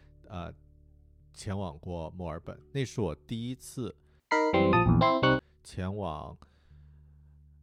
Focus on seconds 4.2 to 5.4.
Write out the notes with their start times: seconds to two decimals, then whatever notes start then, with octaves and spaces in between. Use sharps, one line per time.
4.31 D#4 A#4 B5 C7
4.53 F#2 E3 G3 C4 C6
4.73 A#1 F3 A5 D#6
4.86 A#1 E2
5.01 C4 E4 C6
5.22 C2 G3 C4 D#4 C#6 F#6